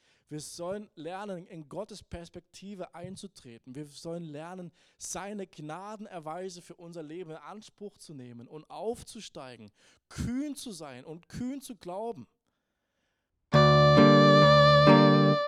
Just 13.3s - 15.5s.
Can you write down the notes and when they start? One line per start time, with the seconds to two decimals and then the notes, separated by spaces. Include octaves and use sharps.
13.54 D2 D5
13.97 D3 G3 A#3
14.42 D2
14.87 D3 G3 A#3